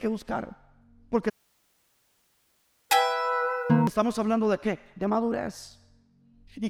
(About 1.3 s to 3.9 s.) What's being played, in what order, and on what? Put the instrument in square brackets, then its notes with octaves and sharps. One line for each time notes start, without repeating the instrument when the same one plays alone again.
[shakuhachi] B4 [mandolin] E5 G5 G#5
[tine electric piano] D#3 [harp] A#3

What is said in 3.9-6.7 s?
estamos hablando de qué? De madurez. Y